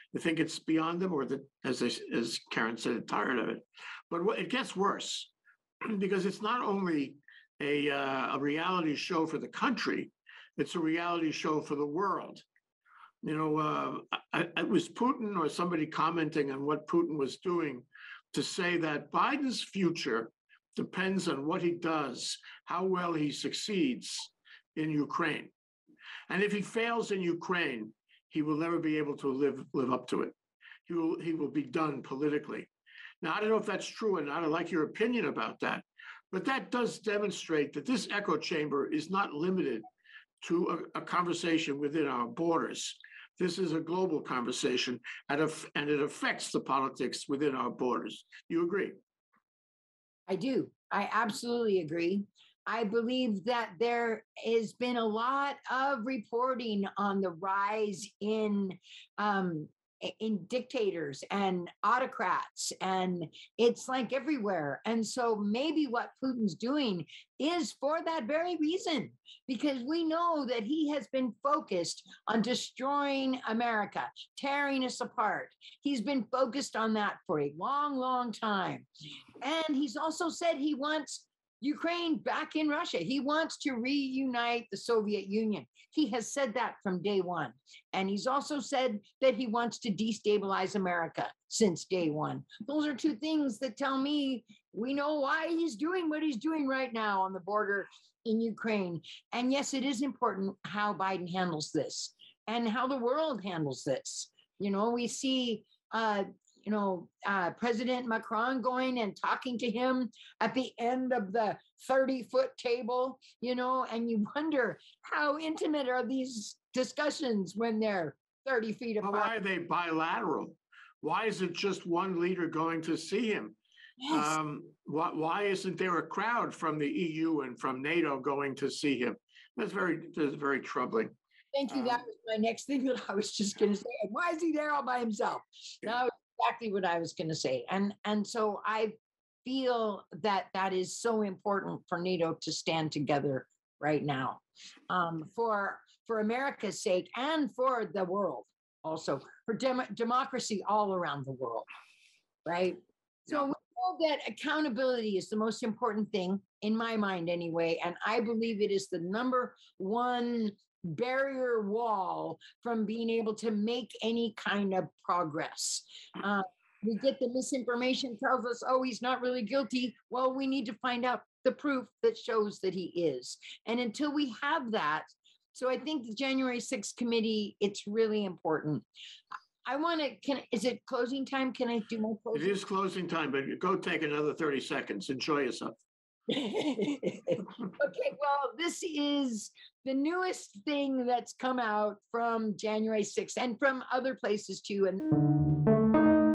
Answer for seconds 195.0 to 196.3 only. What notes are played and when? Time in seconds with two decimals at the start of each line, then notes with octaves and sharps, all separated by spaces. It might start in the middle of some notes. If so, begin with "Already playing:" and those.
Already playing: D#4
195.12 D3
195.39 D#2
195.67 A3
195.94 D#4